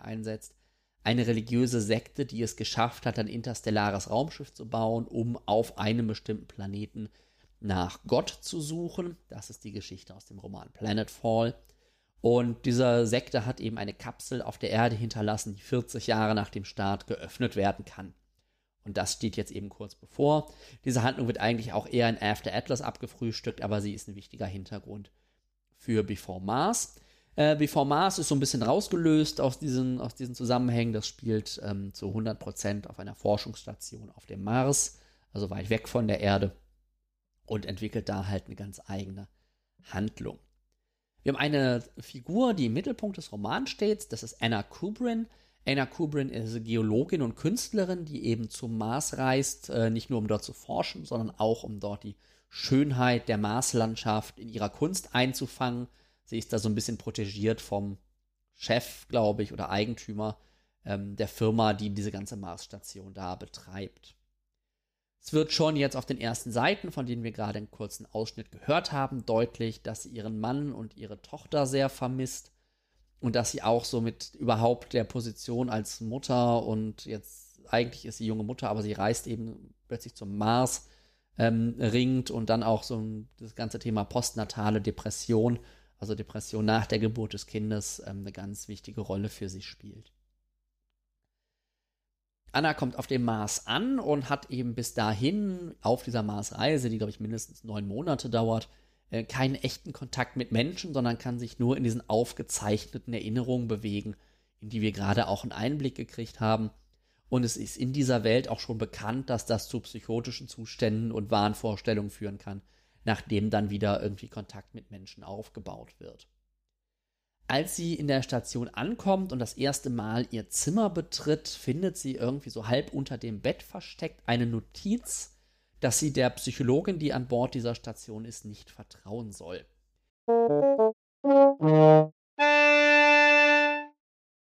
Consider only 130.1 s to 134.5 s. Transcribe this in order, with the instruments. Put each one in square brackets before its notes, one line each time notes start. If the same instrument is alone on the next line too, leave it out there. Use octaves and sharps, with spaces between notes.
[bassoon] A#3
D3
C#4
A3
[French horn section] C#4
D#3
[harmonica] D4 A5